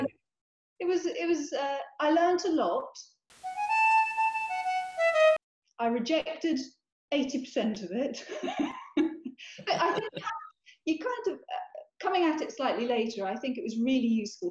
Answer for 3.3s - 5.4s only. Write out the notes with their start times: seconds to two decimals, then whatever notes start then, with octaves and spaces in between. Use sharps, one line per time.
3.44 F#5
3.56 G#5
3.68 A5
4.17 A5
4.32 A5
4.49 F#5
4.65 F#5
4.97 E5
5.13 D#5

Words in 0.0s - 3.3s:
Um, it was, it was, uh, I learned a lot.